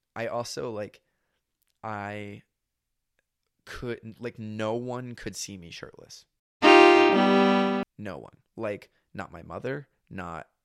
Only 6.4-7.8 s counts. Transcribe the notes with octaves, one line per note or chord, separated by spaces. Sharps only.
D#4 F4 G4
G3 B3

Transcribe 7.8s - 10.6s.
No one. Like not my mother, not